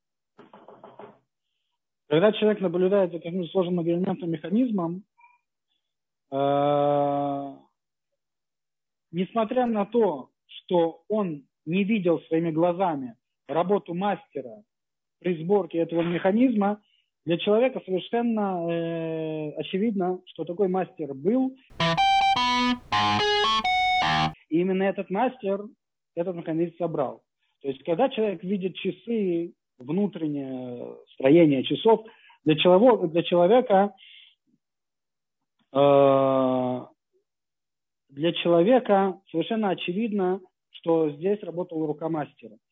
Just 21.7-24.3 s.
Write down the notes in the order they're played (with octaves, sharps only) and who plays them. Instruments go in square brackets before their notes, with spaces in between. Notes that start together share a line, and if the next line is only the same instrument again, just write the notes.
[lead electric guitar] E3
G5
G5
B3
G#2
G#4
A3
F#5
D#2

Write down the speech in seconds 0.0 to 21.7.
когда человек наблюдает за каким-то сложным многоэлементным механизмом, э, несмотря на то, что он не видел своими глазами работу мастера при сборке этого механизма, для человека совершенно э, очевидно, что такой мастер был,